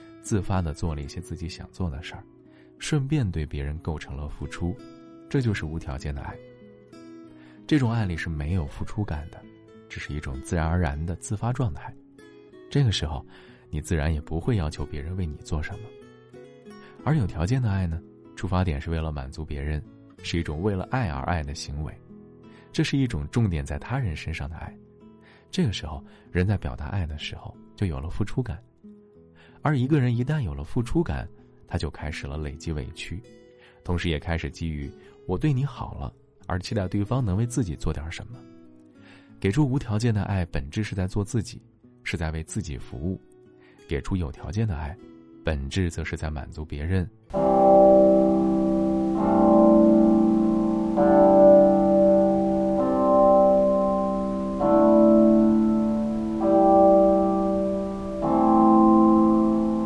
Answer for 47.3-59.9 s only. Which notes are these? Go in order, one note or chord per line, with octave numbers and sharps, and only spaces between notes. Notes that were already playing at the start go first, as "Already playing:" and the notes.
C3 E3 G3
G2 E3 A3 C4
D3 G3 E4 A4
G3 C4 A4
D3 A3 E4
G3 E4 G4
E3 A3 C4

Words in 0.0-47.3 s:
自发的做了一些自己想做的事儿，顺便对别人构成了付出，这就是无条件的爱。这种爱里是没有付出感的。只是一种自然而然的自发状态，这个时候，你自然也不会要求别人为你做什么。而有条件的爱呢，出发点是为了满足别人，是一种为了爱而爱的行为，这是一种重点在他人身上的爱。这个时候，人在表达爱的时候就有了付出感，而一个人一旦有了付出感，他就开始了累积委屈，同时也开始基于我对你好了而期待对方能为自己做点什么。给出无条件的爱，本质是在做自己，是在为自己服务；给出有条件的爱，本质则是在满足别人，